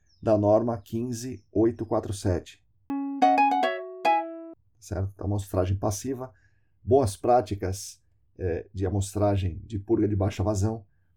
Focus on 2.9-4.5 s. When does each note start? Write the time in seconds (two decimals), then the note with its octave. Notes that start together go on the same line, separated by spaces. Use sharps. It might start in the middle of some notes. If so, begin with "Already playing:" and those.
Already playing: C#4
3.22 C#4 D#5 F#5
3.38 G#5
3.51 F#5
3.63 F#4 C#5 E5
4.05 E4 E5 G#5